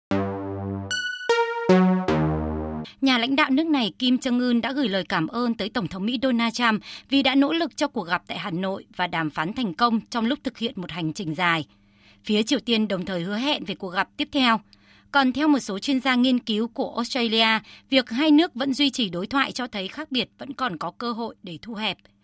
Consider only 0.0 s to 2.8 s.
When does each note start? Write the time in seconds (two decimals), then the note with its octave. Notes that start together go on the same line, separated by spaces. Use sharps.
0.11 G2
0.91 F#6
1.29 A#4
1.69 F#3
2.08 D#2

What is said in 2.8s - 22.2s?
nhà lãnh đạo nước này Kim Jong Un đã gửi lời cảm ơn tới Tổng thống Mỹ Donald Trump vì đã nỗ lực cho cuộc gặp tại Hà Nội và đàm phán thành công trong lúc thực hiện một hành trình dài. Phía Triều Tiên đồng thời hứa hẹn về cuộc gặp tiếp theo– còn theo một số chuyên gia nghiên cứu của Australia, việc hai nước vẫn duy trì đối thoại cho thấy khác biệt vẫn còn có cơ hội để thu hẹp.